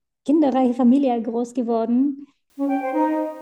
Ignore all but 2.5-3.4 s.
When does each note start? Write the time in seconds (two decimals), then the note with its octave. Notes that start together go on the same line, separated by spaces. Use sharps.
2.57 C#4
2.69 G5
2.81 C5
2.92 D#4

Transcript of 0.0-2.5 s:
kinderreichen Familie groß geworden.